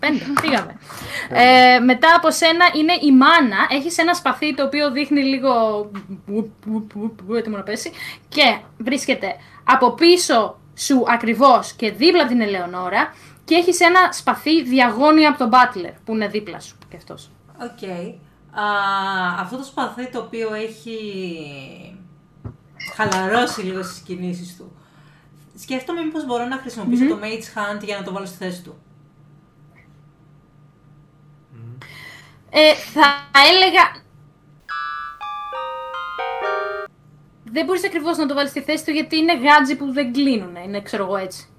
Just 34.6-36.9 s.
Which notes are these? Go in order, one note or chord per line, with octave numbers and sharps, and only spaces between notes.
D6 E6 F#6 G#6
G#5 D6
C5 A#5 D#6
C6 D#6 F6
A#4 C5 F#5 G5 A#5
G4 G#4 D#5 D6 F6 G6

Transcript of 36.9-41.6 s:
Δεν μπορείς ακριβώς να το βάλεις στη θέση του γιατί είναι γάτζι που δεν κλείνουν. Είναι, ξέρω εγώ έτσι.